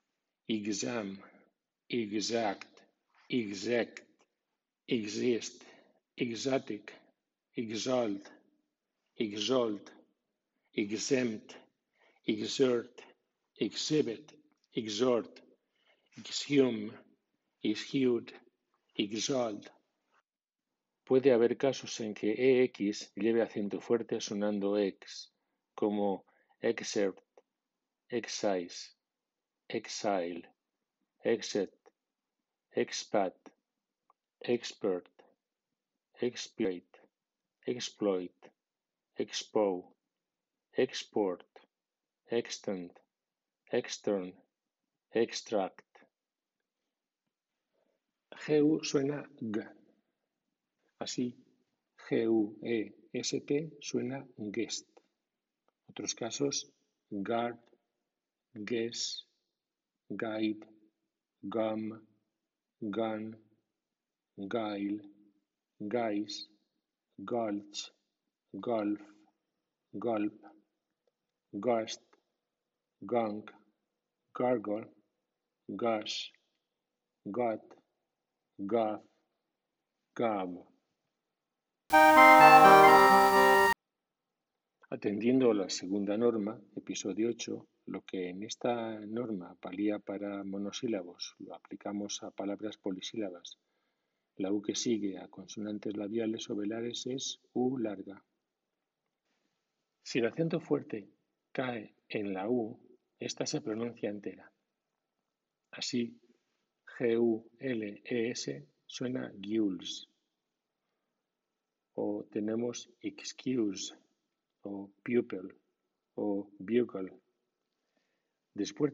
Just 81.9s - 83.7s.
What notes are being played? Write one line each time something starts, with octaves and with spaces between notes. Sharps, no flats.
D#4 G5
C4 C6
D#3 A5
G3 G5
C6
C4 A#5
G3
C4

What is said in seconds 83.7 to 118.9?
Atendiendo a la segunda norma, episodio 8, lo que en esta norma valía para monosílabos lo aplicamos a palabras polisílabas. La U que sigue a consonantes labiales o velares es U larga. Si el acento fuerte cae en la U, esta se pronuncia entera. Así, G-U-L-E-S suena gules. O tenemos excuse o pupil o bugle. Después